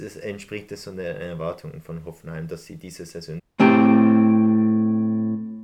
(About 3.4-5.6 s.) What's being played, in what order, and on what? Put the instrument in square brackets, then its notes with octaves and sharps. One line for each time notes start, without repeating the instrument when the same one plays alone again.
[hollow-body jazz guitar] A2 C4 G4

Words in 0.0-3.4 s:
es, entspricht es so einer Erwartung von Hoffenheim, dass sie diese Saison